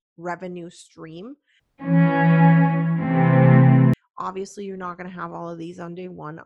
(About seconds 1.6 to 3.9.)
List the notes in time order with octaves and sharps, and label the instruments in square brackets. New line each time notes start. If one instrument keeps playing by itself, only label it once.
[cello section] E3 C#4
C3 E3 A3 C4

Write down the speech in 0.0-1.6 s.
revenue stream.